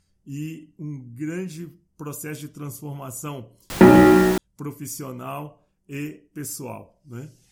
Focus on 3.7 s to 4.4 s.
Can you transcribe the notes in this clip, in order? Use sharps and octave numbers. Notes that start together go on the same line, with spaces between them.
B1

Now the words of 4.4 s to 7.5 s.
profissional e pessoal. Né?